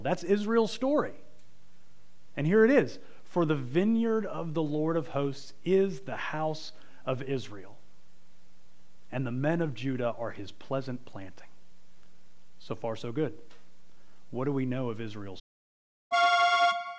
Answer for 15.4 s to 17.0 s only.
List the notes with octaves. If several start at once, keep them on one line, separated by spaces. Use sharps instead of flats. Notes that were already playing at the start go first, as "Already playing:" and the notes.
F5 C#6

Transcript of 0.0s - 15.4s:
That's Israel's story. And here it is For the vineyard of the Lord of hosts is the house of Israel, and the men of Judah are his pleasant planting. So far, so good. What do we know of Israel's